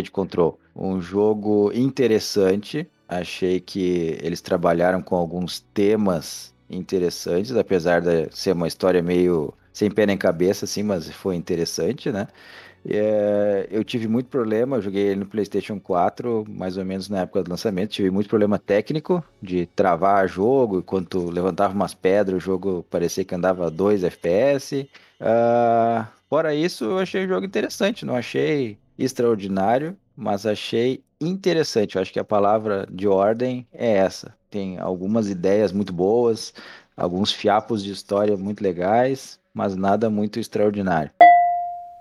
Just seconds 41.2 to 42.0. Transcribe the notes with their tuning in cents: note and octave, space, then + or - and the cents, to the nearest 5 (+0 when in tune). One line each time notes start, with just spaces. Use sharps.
F5 +10